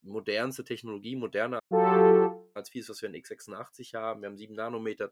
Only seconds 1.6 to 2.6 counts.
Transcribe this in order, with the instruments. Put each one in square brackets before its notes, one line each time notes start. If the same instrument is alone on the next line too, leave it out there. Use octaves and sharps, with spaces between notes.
[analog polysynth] F#3 F4 G4 A4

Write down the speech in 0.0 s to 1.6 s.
modernste Technologie, moderner